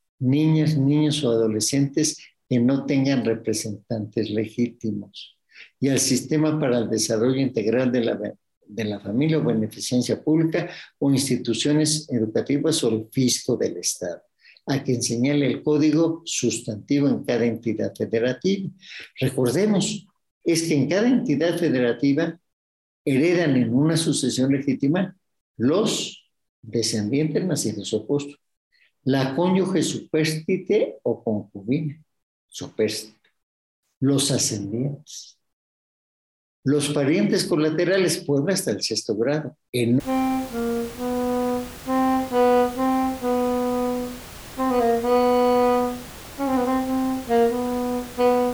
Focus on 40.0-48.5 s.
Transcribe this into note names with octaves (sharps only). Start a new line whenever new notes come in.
C4
A#3
B3
C4
B3
C4
B3
C4
B3
A#3
B3
C#4
C4
B3
C4
C4
A#3
B3
B3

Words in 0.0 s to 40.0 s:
niñas, niños o adolescentes que no tengan representantes legítimos y al Sistema para el Desarrollo Integral de la, de la Familia o Beneficencia Pública o instituciones educativas o el fisco del Estado a quien señale el código sustantivo en cada entidad federativa. Recordemos, es que en cada entidad federativa heredan en una sucesión legítima los descendientes nacidos opuestos, la cónyuge supérstite o concubina, supérstite, los ascendientes, los parientes colaterales, Puebla hasta el sexto grado. En